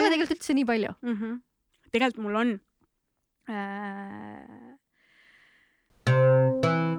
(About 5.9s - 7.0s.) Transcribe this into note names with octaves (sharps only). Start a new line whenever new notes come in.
C3
E3